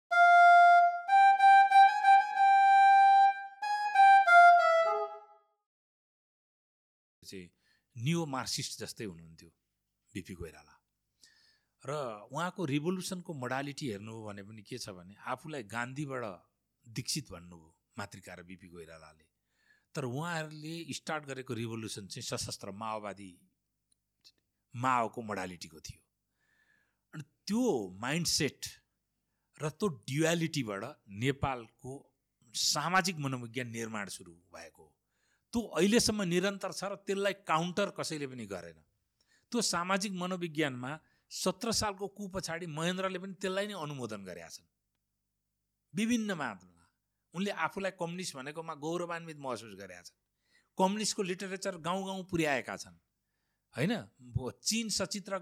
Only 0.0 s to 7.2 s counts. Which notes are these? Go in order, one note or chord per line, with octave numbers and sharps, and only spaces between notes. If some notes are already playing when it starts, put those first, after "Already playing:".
F5
G5
G5
G5
G#5
G5
G#5
G5
G#5
G5
F5
E5
G#4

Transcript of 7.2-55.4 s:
चाहिँ न्यु मार्क्सिस्ट जस्तै हुनुहुन्थ्यो बिपी कोइराला। र उहाँको रिभोल्युसनको मोडालिटी हेर्नु भने पनि के छ भने आफूलाई गान्धीबाट दीक्षित भन्नुभयो मातृका र बिपी कोइरालाले। तर उहाँहरूले स्टार्ट गरेको रिभोल्युसन चाहिँ सशस्त्र माओवादी माओको मोडालिटीको थियो। अनि त्यो माइन्डसेट र त्यो ड्युएलिटीबाट नेपालको सामाजिक मनोविज्ञान निर्माण सुरु भएको। हो त्यो अहिलेसम्म निरन्तर छ र त्यसलाई काउन्टर कसैले पनि गरेन। त्यो सामाजिक मनोविज्ञानमा सत्र सालको कु पछाडि महेन्द्रले पनि त्यसलाई नै अनुमोदन गरेका छन्। विभिन्न मात्रामा उनले आफूलाई कम्युनिस्ट भनेकोमा गौरवान्वित महसुस गरेका छन्। कम्युनिस्टको लिटरेचर गाउँ गाउँ पुर्याएका छन्। होइन? चिन सचित्र